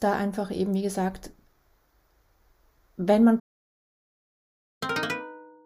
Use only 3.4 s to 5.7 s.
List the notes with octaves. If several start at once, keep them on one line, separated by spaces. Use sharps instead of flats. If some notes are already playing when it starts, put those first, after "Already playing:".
C4
A#4
D#4
A#3
B4